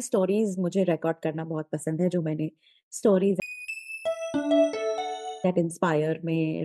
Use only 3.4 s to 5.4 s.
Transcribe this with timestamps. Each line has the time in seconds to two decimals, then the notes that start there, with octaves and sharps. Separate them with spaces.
3.42 D#7
3.68 E7
4.05 E5
4.34 D4
4.51 E5
4.73 A4
4.98 F#5